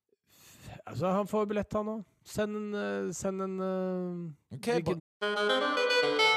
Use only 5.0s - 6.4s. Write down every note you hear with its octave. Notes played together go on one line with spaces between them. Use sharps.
G#3
G#3
C4
D4
B4
B4
D3
A4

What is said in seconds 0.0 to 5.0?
Altså, han får billett, han òg. Send en, eh, send en eh, Ok, hvilken